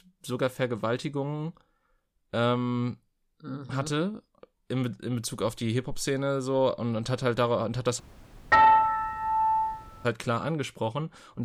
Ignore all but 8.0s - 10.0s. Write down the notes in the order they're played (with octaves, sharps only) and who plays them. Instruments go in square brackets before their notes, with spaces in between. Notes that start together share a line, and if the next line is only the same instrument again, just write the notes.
[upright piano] A5 E6 A#6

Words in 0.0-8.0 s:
sogar Vergewaltigungen ähm, mhm. hatte in, in Bezug auf die Hip-Hop-Szene so und, und hat halt und hat das